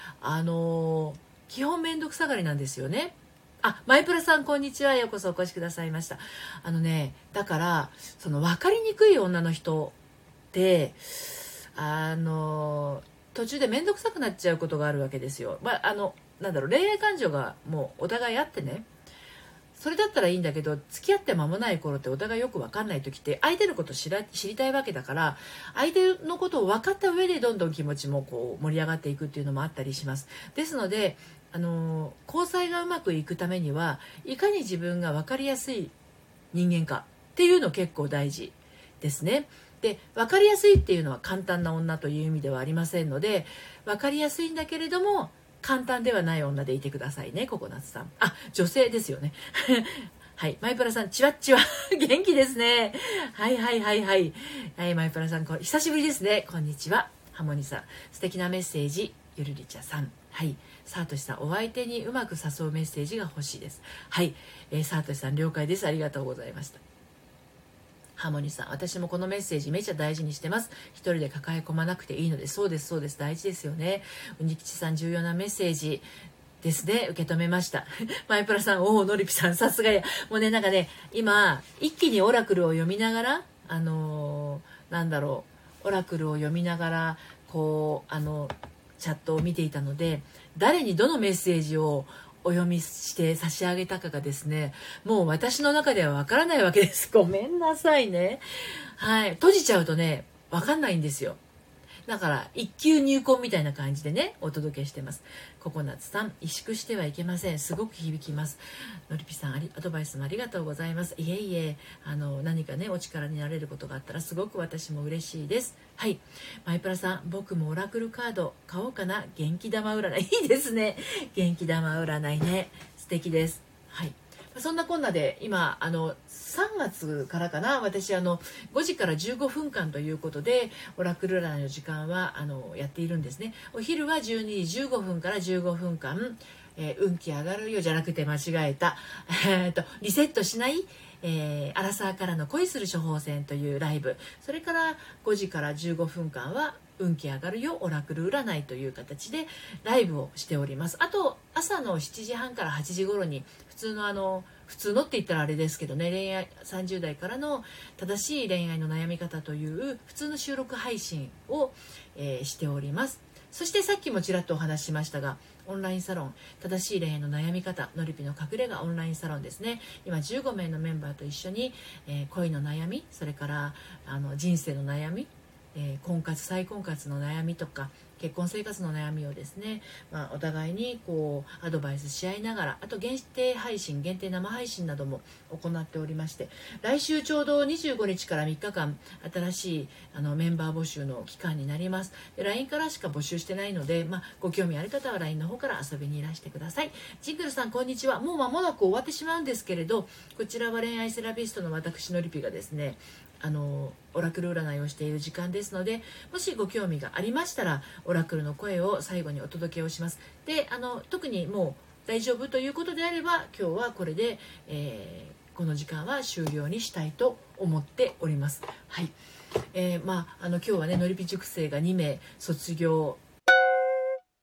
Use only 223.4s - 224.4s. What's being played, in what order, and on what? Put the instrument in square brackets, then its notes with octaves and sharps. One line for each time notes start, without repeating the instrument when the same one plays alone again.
[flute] C5 [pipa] F#5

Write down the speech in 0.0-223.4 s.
あの、基本面倒くさがりなんですよね。あ、マイプラさん、こんにちは。ようこそお越しくださいました。あのね、だから、その分かりにくい女の人って、あの、途中で面倒くさくなっちゃうことがあるわけですよ。まあ、あの、なんだろう、恋愛感情がもうお互いあってね、それだったらいいんだけど付き合って間もない頃ってお互いよく分かんない時って相手のこと知ら知りたいわけだから相手のことを分かった上でどんどん気持ちもこう盛り上がっていくっていうのもあったりしますですのであの交際がうまくいくためにはいかに自分が分かりやすい人間かっていうの結構大事ですね。で分かりやすいっていうのは簡単な女という意味ではありませんので分かりやすいんだけれども簡単ではない女でいてくださいねココナッツさんあ女性ですよねはい。マイプラさん、チワッチワ。元気ですね。はいはいはいはい。はい、マイプラさん、こ久しぶりですね。こんにちは。ハモニさん。素敵なメッセージ。ゆるりちゃさん。はい。サートシさん、お相手にうまく誘うメッセージが欲しいです。はい。えー、サートシさん、了解です。ありがとうございました。ハーモニーさん、私もこのメッセージめちゃ大事にしてます。一人で抱え込まなくていいので、そうです、そうです、大事ですよね。うにきちさん、重要なメッセージ。ですね。受け止めました。マイプラさん、おお、のりぴさん、さすがや。もうね、なんかね、今、一気にオラクルを読みながら、あのー、なんだろう、オラクルを読みながら、こう、あの、チャットを見ていたので誰にどのメッセージをお読みして差し上げたかがですねもう私の中ではわからないわけです。ごめんなさいね。はい。閉じちゃうとねわかんないんですよ。だから一級入魂みたいな感じでねお届けしてます。ココナッツさん萎縮してはいけません。すごく響きます。のりぴさんアドバイスもありがとうございます。いえいえあの何かねお力になれることがあったらすごく私も嬉しいです。はい。マイプラさん僕もオラクルカード買おうかな。元気玉占い。いいですね。元気玉占いね。素敵です。はい。そんなこんなで今あの 3月からかな。私あの 5時から15分間ということでオラクル占いの時間はあのやっているんですね。お昼は12時15分から15分間、えー、運気上がるよじゃなくて間違えた、えーと、リセットしない、えー、アラサーからの恋する処方箋というライブ。それから5時から15分間は運気上がるよオラクル占いという形で ライブをしております。あと朝の7時半から8時頃に普通のあの普通のって言ったらあれですけどね恋愛30代からの 正しい恋愛の悩み方という普通の収録配信を、えー、しております。そしてさっきもちらっとお話ししましたがオンラインサロン正しい恋愛の悩み方のりぴの隠れ家オンラインサロンですね。今15名のメンバーと一緒に、えー、恋の悩みそれからあの人生の悩みえー、婚活再婚活の悩みとか結婚生活の悩みをですね、まあ、お互いにこうアドバイスし合いながらあと限定配信限定生配信なども行っておりまして 来週ちょうど25日から3日間 新しいあのメンバー募集の期間になります。で LINE からしか募集してないので、まあ、ご興味ある方は LINE の方から遊びにいらしてください。ジングルさんこんにちは。もう間もなく終わってしまうんですけれどこちらは恋愛セラピストの私のりぴがですねあのオラクル占いをしている時間ですのでもしご興味がありましたらオラクルの声を最後にお届けをします。であの特にもう大丈夫ということであれば今日はこれで、えー、この時間は終了にしたいと思っております。はい。えー、まああの今日はねのりぴ塾生が2名卒業